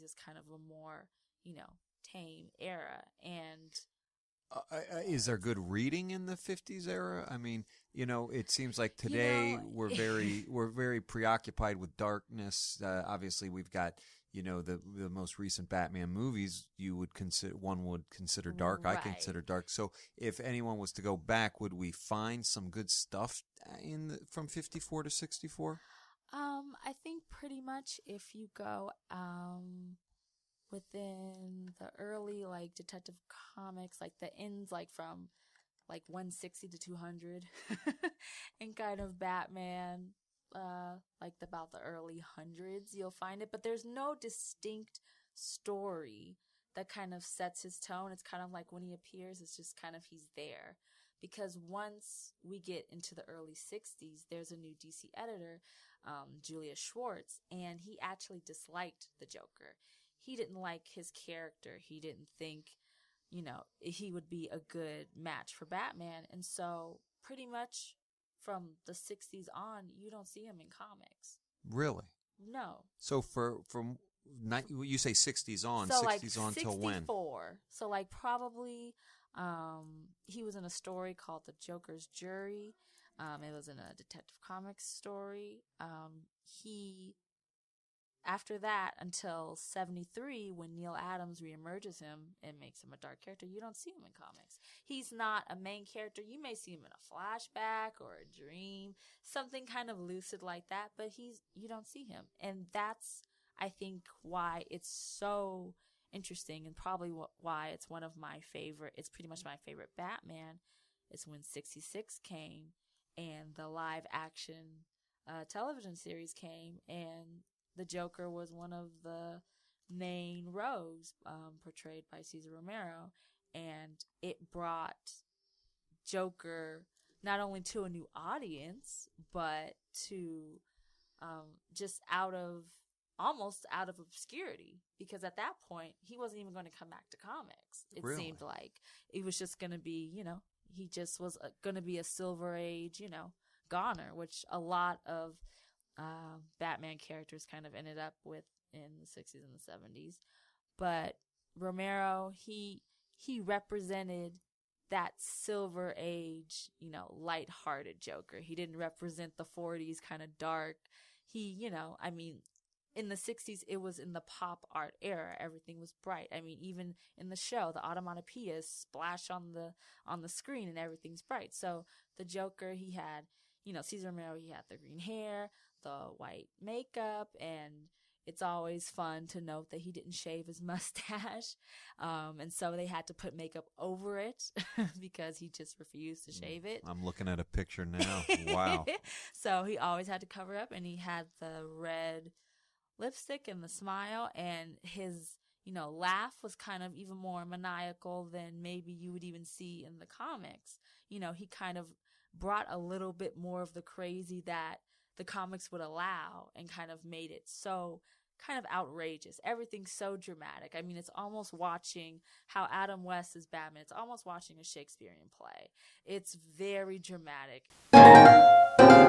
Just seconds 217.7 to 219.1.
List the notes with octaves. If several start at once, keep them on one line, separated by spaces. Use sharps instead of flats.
G#2 D#3 A#3 C#4 G#5
A#5
G5
F5
D#2 C#3 F3 C4 G5
F5